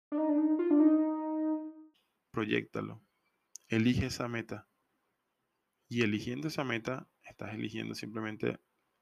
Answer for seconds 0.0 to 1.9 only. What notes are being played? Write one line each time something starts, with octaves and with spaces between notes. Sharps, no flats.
D4
D#4
D4
D#4
F4
D4
D#4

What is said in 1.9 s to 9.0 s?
proyectalo, elige esa meta. Y eligiendo esa meta, estás eligiendo simplemente